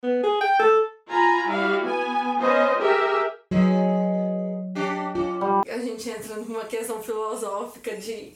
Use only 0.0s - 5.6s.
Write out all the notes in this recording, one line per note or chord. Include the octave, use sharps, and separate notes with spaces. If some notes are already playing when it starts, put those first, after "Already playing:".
B3
G#4
G5
A4
F4 G#5 A#5 B5
G3 E4 F#4 F5
B3 G#5
B3 C#4 C5 D#5
G4 G#4 A#4 E5
F#3 B3 D#4 G#4
C#4 D4 G4
C#4 F4
G3